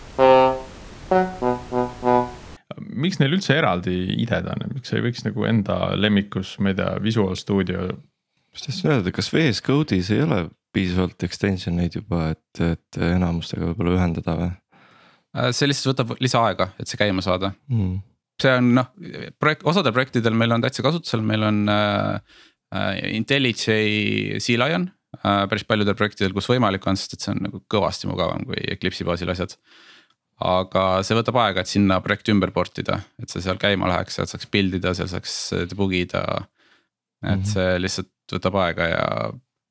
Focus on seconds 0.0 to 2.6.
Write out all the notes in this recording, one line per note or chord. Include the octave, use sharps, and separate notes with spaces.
C3
F#3
B2
B2
B2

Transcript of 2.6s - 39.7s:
miks neil üldse eraldi IDE-d on, miks ei võiks nagu enda lemmikus, ma ei tea, Visual Studio. Just tahtsin öelda, kas VS Code'is ei ole piisavalt extension eid juba, et, et enamustega võib-olla ühendada või? Äh, see lihtsalt võtab lisaaega, et see käima saada mm.. see on noh, projekt, osadel projektidel meil on täitsa kasutusel, meil on äh, äh IntelliJ C-Lion äh,. päris paljudel projektidel, kus võimalik on, sest et see on nagu kõvasti mugavam kui Eclipse'i baasil asjad. aga see võtab aega, et sinna projekti ümber port ida, et see seal käima läheks, sealt saaks build ida, seal saaks debug ida. et mm -hmm. see lihtsalt võtab aega ja